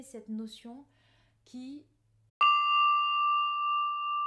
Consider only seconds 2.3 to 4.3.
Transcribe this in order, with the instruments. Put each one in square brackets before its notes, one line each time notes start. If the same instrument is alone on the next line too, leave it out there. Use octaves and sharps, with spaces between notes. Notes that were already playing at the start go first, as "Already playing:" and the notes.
[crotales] D6 F7